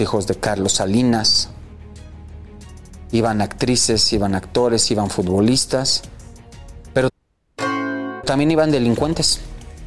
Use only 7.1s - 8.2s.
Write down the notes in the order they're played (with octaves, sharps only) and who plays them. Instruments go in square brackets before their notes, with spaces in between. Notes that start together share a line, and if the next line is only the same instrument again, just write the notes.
[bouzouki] A2 F#4 C5 [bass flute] C#4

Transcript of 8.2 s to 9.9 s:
también iban delincuentes.